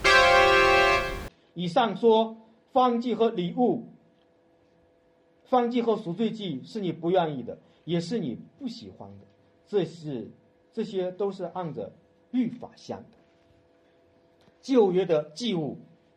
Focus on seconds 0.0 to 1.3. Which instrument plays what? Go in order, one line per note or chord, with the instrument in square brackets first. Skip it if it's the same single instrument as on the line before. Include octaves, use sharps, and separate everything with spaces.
[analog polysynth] F4 G4 C5 C#5 E5 G5